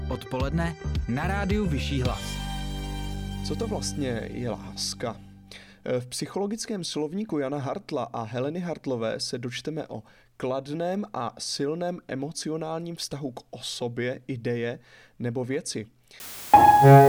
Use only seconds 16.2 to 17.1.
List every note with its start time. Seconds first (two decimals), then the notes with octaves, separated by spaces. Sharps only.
16.53 G#5
16.82 C#3